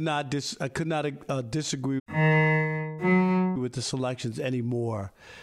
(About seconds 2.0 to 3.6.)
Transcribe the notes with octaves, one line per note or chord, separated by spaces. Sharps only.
D#3
F#3